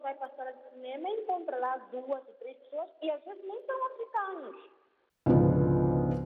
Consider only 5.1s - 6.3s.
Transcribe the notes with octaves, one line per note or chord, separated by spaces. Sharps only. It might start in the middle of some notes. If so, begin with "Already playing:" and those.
C#2 G#2 B2 D3 F3 B3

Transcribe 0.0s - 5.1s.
vai passar de cinema encontra lá duas ou três pessoas e às vezes nem são africanos.